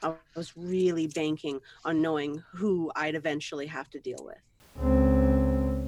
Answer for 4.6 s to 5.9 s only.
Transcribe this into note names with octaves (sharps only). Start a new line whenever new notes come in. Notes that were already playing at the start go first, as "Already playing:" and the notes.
C#2 C4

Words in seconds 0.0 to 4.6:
I was really banking on knowing who I'd eventually have to deal with.